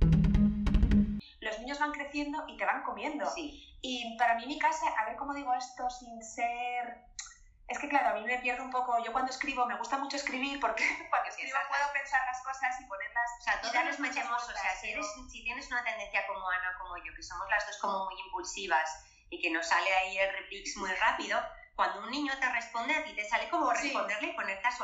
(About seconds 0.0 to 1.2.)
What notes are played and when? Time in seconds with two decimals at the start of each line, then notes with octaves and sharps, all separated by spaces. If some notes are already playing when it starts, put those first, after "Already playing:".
0.02 E3
0.12 G3
0.24 G#3
0.34 G#3
0.67 G3
0.74 G#3
0.83 A#3
0.91 G#3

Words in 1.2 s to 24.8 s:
los niños van creciendo y te van comiendo. Sí. Y para mí mi casa, a ver cómo digo esto sin ser... Es que claro, a mí me pierdo un poco, yo cuando escribo me gusta mucho escribir porque cuando escribo puedo pensar las cosas y ponerlas... O sea, todos nos metemos, o sea, si, eres, si tienes una tendencia como Ana, como yo, que somos las dos como muy impulsivas y que nos sale ahí el replics muy rápido, cuando un niño te responde a ti te sale como responderle y ponerte a su